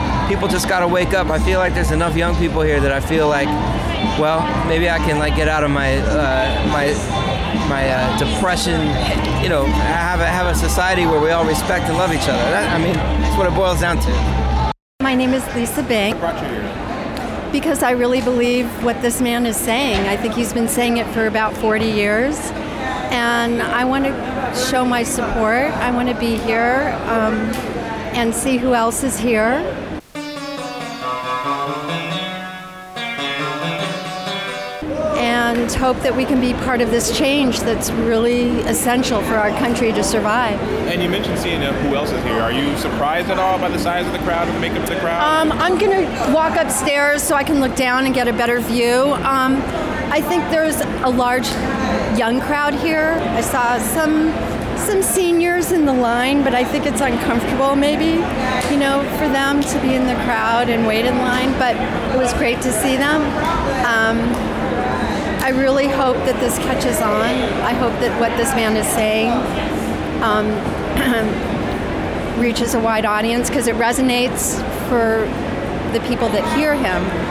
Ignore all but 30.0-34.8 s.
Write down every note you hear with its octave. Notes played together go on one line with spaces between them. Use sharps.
D4
C#4
B3
A#3
B2
B2
C#3
D3
E3
F#3
A#3
C#3
D3
E3
G3
F#3
F#3
G3
B3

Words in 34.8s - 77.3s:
and hope that we can be part of this change that's really essential for our country to survive. And you mentioned seeing uh, who else is here. Are you surprised at all by the size of the crowd and the makeup of the crowd? Um, I'm going to walk upstairs so I can look down and get a better view. Um, I think there's a large young crowd here. I saw some some seniors in the line, but I think it's uncomfortable maybe, you know, for them to be in the crowd and wait in line. But it was great to see them. Um, I really hope that this catches on. I hope that what this man is saying um, reaches a wide audience because it resonates for the people that hear him,